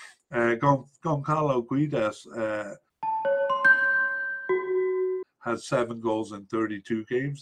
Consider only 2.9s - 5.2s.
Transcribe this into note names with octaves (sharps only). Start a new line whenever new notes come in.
A5
C#5
C6
G6
F#4